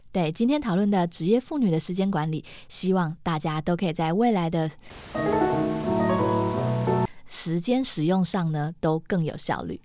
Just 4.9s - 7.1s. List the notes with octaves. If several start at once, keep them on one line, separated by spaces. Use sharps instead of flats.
D#3 A3 D#5
G#4
A4
F#4
D#3 A3
A2 F#3 A3
D#5
C#5
A2 F#3 A3 B4
B2 F#3 A3
B2 F#3 A3 A4